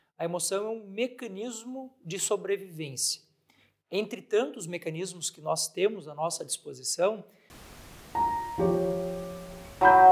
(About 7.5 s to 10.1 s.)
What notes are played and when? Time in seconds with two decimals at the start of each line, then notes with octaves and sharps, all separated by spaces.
8.15 A#5
8.58 F3 G4 C#5
9.81 F#3 A#5 B5 G6